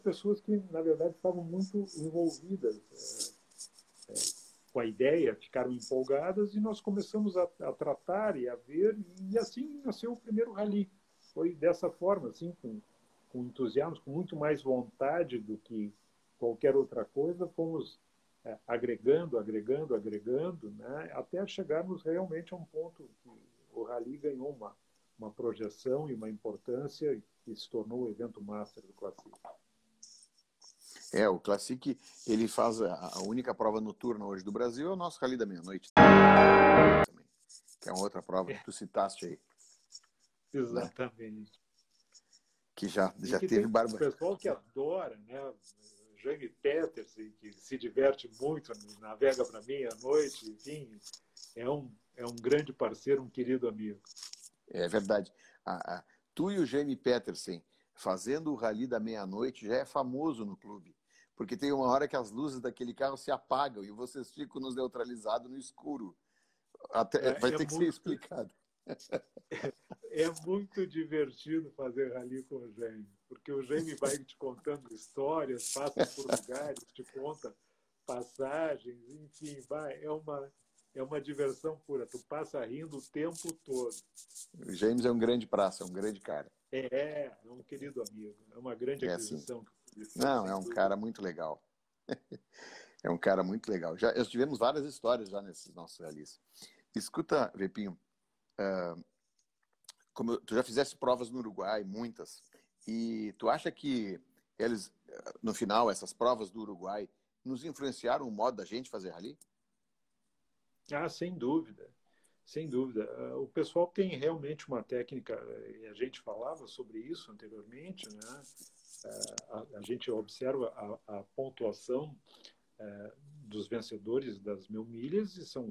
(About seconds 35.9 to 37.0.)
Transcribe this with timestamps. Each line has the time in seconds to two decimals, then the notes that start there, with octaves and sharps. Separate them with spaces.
35.97 G1 G2 D#3 G3 G#5
36.36 G5
36.76 D#2 D#3 G#3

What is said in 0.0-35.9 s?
pessoas que, na verdade, estavam muito envolvidas é, com a ideia, ficaram empolgadas e nós começamos a, a, tratar e a ver, e assim nasceu o primeiro rally. Foi dessa forma, assim, com, com entusiasmo, com muito mais vontade do que qualquer outra coisa, fomos é, agregando, agregando, agregando, né, até chegarmos realmente a um ponto que o rally ganhou uma, uma projeção e uma importância que se tornou o evento master do Classic. É, o Classic, ele faz a, a única prova noturna hoje do Brasil é o nosso Rally da Meia-Noite